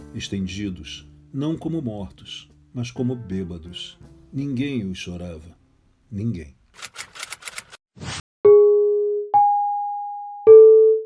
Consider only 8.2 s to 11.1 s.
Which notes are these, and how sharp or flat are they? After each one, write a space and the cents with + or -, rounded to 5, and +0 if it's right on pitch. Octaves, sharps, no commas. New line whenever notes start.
G#4 -5
G#5 -25
A4 +0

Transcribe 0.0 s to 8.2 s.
estendidos, não como mortos, mas como bêbados. Ninguém os chorava. Ninguém.